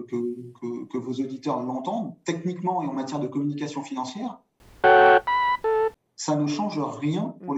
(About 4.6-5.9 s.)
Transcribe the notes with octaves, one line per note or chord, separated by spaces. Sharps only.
F#4 A4 C#5 F#5 G5
B5
A4